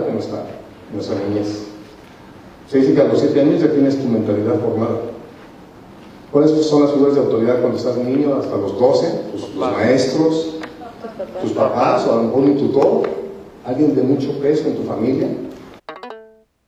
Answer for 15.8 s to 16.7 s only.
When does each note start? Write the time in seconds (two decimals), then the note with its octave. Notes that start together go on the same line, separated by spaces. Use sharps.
15.89 D#3
15.96 F#3
16.03 B3
16.10 A3